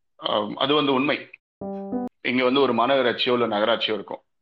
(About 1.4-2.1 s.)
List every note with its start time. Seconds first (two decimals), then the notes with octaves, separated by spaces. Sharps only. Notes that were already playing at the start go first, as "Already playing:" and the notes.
1.61 G3
1.92 B3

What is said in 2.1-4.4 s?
இங்க வந்து ஒரு மாநகராட்சியோ இல்லை நகராட்சியோ இருக்கும்.